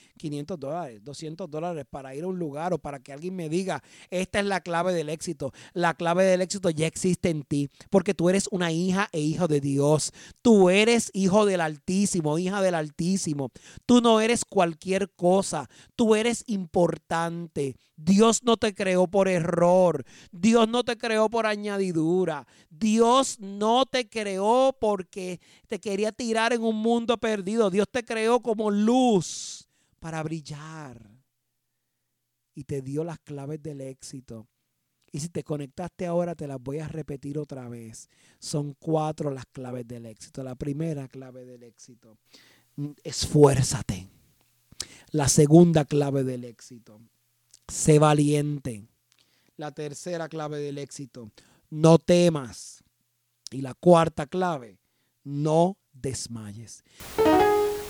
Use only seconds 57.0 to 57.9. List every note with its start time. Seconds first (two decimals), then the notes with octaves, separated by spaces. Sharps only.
57.18 A4
57.25 D#4
57.32 F#4
57.39 G#4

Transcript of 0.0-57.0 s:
500 dólares, 200 dólares para ir a un lugar o para que alguien me diga, esta es la clave del éxito. La clave del éxito ya existe en ti, porque tú eres una hija e hijo de Dios. Tú eres hijo del Altísimo, hija del Altísimo. Tú no eres cualquier cosa, tú eres importante. Dios no te creó por error, Dios no te creó por añadidura, Dios no te creó porque te quería tirar en un mundo perdido, Dios te creó como luz para brillar. Y te dio las claves del éxito. Y si te conectaste ahora, te las voy a repetir otra vez. Son cuatro las claves del éxito. La primera clave del éxito, esfuérzate. La segunda clave del éxito. Sé valiente. La tercera clave del éxito. No temas. Y la cuarta clave. No desmayes.